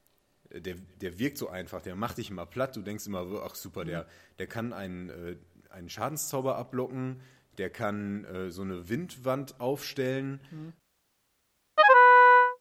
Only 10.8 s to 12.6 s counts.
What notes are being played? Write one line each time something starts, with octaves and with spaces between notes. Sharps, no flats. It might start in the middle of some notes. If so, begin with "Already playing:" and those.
D#5
G#5
C5
B4